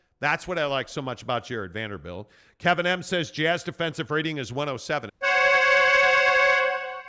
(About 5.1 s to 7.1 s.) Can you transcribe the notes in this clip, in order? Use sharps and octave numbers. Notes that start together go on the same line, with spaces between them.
C5 C#5 F#5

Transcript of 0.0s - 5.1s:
That's what I like so much about Jarred Vanderbilt. Kevin M says Jazz defensive rating is 107.